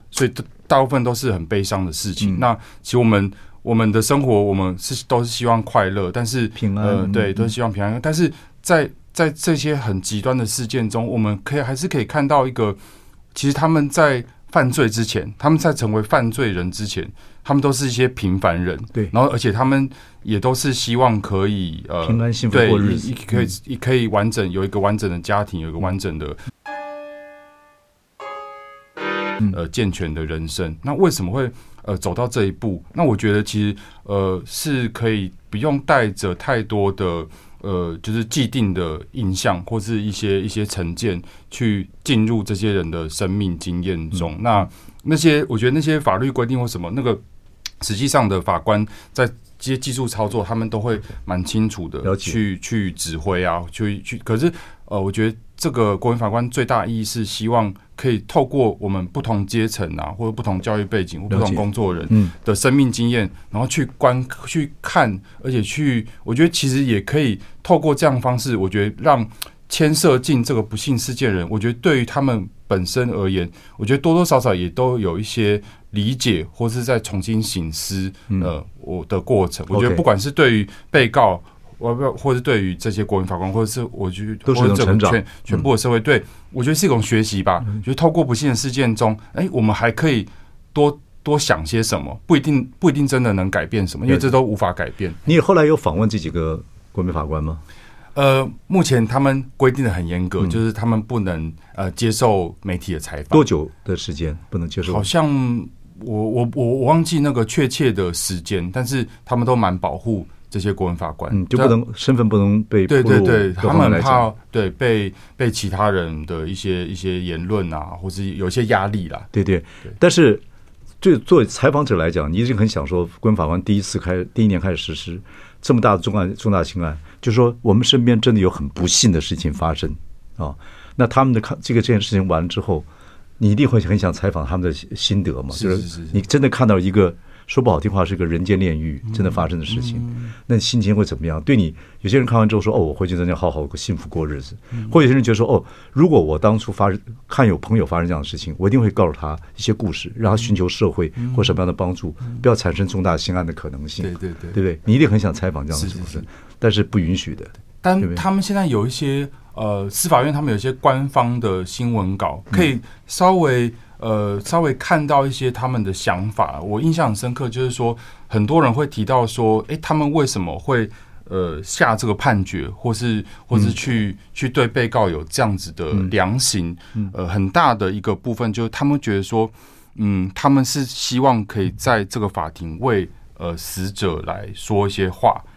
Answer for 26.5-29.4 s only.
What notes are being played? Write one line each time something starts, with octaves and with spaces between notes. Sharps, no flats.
D4 G#5
G#4 C#5
D#3 G3 D#4 F4 G4 B4 A5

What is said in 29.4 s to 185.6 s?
呃健全的人生。那为什么会呃走到这一步？那我觉得其实呃是可以不用带着太多的呃就是既定的印象或是一些一些成见去进入这些人的生命经验中。那那些我觉得那些法律规定或什么那个实际上的法官在。这些技术操作，他们都会蛮清楚的去去指挥啊，去去。可是，呃，我觉得这个国民法官最大意义是希望可以透过我们不同阶层啊，或者不同教育背景或不同工作人的生命经验，然后去观去看，而且去，我觉得其实也可以透过这样的方式，我觉得让牵涉进这个不幸事件人，我觉得对于他们本身而言，我觉得多多少少也都有一些。理解，或是在重新省思，呃，我的过程，我觉得不管是对于被告，我不，或是对于这些国民法官，或者是我觉得都是成长，全全部的社会，对我觉得是一种学习吧。就透过不幸的事件中，哎，我们还可以多多想些什么，不一定不一定真的能改变什么，因为这都无法改变。你后来有访问这几个国民法官吗？呃，目前他们规定的很严格，就是他们不能呃接受媒体的采访。多久的时间不能接受？好像。我我我我忘记那个确切的时间，但是他们都蛮保护这些国文法官，嗯，就不能身份不能被对对对，他们很怕对被被其他人的一些一些言论啊，或是有一些压力啦，对对。对但是，对作为采访者来讲，你已经很享受，国文法官第一次开第一年开始实施这么大的重案重大刑案，就是说我们身边真的有很不幸的事情发生啊，那他们的看这个这件事情完了之后。你一定会很想采访他们的心得嘛？就是你真的看到一个说不好听话是个人间炼狱，真的发生的事情，那你心情会怎么样？对你，有些人看完之后说：“哦，我回去真的要好好幸福过日子。”或有些人觉得说：“哦，如果我当初发生看有朋友发生这样的事情，我一定会告诉他一些故事，让他寻求社会或什么样的帮助，不要产生重大心案的可能性。”对对对，对不对？你一定很想采访这样的故事，但是不允许的。但他们现在有一些。呃，司法院他们有一些官方的新闻稿，可以稍微呃稍微看到一些他们的想法。我印象很深刻，就是说很多人会提到说，诶，他们为什么会呃下这个判决，或是或是去去对被告有这样子的量刑？呃，很大的一个部分就是他们觉得说，嗯，他们是希望可以在这个法庭为呃死者来说一些话，